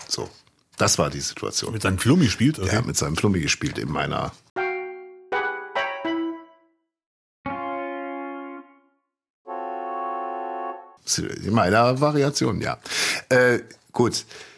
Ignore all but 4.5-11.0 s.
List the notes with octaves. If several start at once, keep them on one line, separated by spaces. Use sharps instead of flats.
F#4 F5 G5
G4 G#4 B4 F#5
C#5 E5 G5 A#5 B5
E4 B5
C#4 F4
C4 F4 F#4 A4 C#5